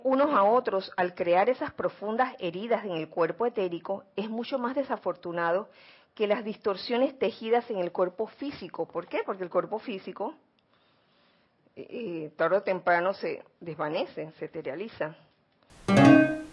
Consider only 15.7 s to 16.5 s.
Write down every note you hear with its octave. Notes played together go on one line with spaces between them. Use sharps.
G3
C#3
D#4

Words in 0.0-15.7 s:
unos a otros al crear esas profundas heridas en el cuerpo etérico es mucho más desafortunado que las distorsiones tejidas en el cuerpo físico. ¿Por qué? Porque el cuerpo físico eh, eh, tarde o temprano se desvanece, se materializa.